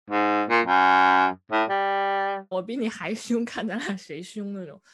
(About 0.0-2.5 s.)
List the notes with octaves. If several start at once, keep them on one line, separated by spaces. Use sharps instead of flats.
G#2
A#2
F#2
A2
G3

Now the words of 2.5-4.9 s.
我比你还凶，看咱俩谁凶那种。